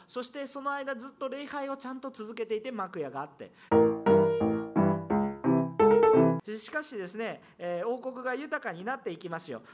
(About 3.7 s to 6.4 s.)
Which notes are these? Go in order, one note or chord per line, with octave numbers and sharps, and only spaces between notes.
A1 A#4
G2 E3 A#4
A1
G2 E3
C#2
C3 E3
C#2 A4
A#4
A4
C3 E3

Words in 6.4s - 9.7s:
しかしですね、えー、王国が豊かになっていきますよ。